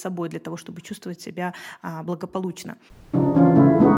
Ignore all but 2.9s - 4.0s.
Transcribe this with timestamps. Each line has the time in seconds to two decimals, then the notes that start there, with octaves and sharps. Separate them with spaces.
3.14 C#3 F3 D4 D#4
3.35 E3 C#4 F4
3.56 C#3 A3 E4
3.79 G#3 A3 B3 D#4 F#4